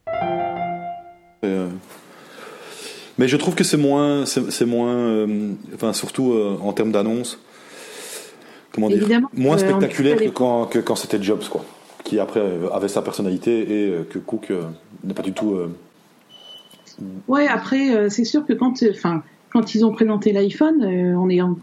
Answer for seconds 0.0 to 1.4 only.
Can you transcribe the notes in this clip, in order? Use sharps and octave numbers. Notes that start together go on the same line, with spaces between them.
E5
F5
F3 G5
F5
F5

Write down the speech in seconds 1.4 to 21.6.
Et, euh, Mais je trouve que c'est moins, c'est moins, euh, enfin surtout euh, en termes d'annonce, comment dire, Évidemment, moins euh, spectaculaire que quand, que quand c'était Jobs, quoi, qui après euh, avait sa personnalité et euh, que Cook n'est pas du tout. Ouais, après, c'est sûr que quand, enfin, quand ils ont présenté l'iPhone, on, est en-